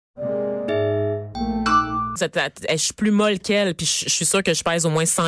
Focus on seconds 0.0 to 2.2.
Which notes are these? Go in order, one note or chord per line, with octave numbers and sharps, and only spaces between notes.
C3 G#3 A#3 D5
G#2 D#4 G#4 E5
A#1 A3 A#3 G5
D#4 D6 E6 F#6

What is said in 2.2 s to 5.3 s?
c'est ça. Je suis plus molle qu'elle, puis je suis sûre que je pèse au moins 100